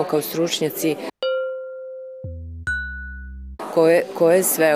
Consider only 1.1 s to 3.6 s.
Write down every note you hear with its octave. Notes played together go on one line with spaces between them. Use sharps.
C5
E2
C2 F#6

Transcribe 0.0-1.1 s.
kao stručnjaci